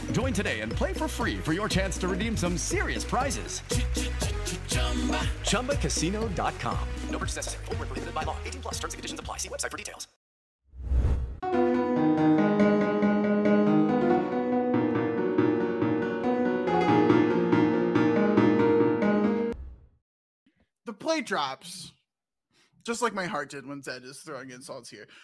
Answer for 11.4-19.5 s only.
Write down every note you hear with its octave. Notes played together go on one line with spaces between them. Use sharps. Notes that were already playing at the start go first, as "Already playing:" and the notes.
F#4
B3 F4
B3
D#3
D#3
G#3
G#3
G#3
G#3
G#3
G#3
D#3
B3
F4
F#3 F#4
B3
B3
A#2
A#2
F#3
A#2
F#3
A#2
F#3
B3
F#3
F3 G#4
F#4
G#4
A#2
A#2
F3
A#2
F3
A#2
G#3
A#2
A#2 A#4
A#2
G#3
A#3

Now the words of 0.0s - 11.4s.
Join today and play for free for your chance to redeem some serious prizes. Chumba. ChumbaCasino.com. No purchase necessary. Void were prohibited by law. 18 plus. Terms and conditions apply. See website for details.